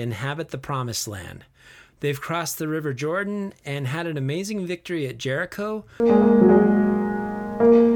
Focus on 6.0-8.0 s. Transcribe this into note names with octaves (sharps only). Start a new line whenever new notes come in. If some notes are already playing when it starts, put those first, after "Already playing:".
Already playing: A#3
G#3
A#3
F#3
G#3
A#3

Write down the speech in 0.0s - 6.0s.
inhabit the promised land. They've crossed the river Jordan and had an amazing victory at Jericho.